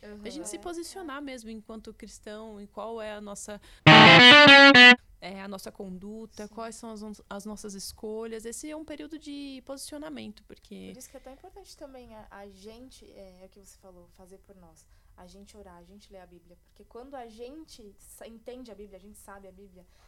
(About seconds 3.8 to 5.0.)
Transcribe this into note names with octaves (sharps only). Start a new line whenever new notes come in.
D#3 A3
E3 C5
B3
D4
C#4
B3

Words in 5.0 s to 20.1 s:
é, a nossa conduta, Sim. quais são as, as, nossas escolhas. Esse é um período de posicionamento, porque... Por isso que é tão importante também a, a gente, é, é o que você falou, fazer por nós a gente orar, a gente ler a Bíblia. Porque quando a gente entende a Bíblia, a gente sabe a Bíblia,